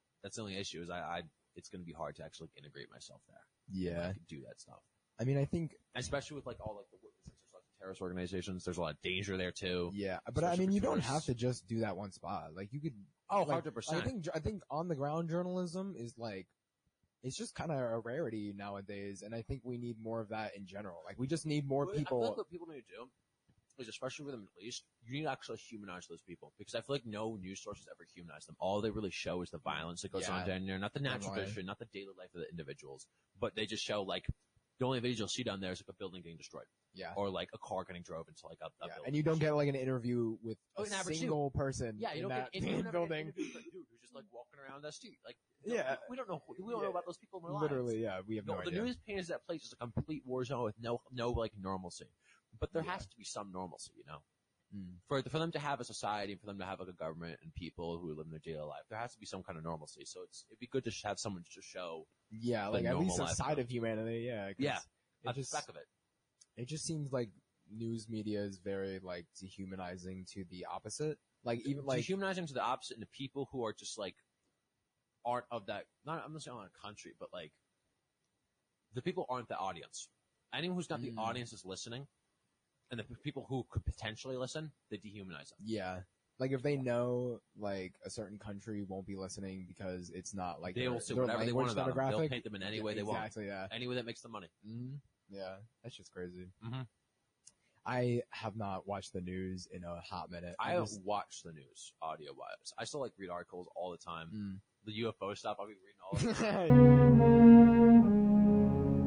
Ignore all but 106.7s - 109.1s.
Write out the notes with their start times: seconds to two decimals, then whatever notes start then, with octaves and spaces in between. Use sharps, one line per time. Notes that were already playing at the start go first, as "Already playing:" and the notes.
Already playing: D#2 C#3 B3
107.15 A#3
108.05 F2 C#3 G#3